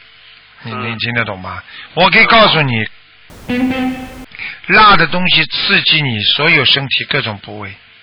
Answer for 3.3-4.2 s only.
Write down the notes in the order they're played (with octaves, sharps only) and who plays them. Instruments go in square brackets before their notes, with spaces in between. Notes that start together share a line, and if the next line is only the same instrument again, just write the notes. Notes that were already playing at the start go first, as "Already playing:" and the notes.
[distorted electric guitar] B3
C4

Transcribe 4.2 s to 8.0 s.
辣的东西刺激你所有身体各种部位。